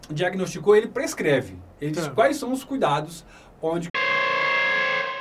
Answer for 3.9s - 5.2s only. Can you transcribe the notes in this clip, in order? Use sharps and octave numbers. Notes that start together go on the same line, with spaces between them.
C5 C#5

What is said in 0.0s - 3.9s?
diagnosticou, ele prescreve. Ele diz Tá. quais são os cuidados, onde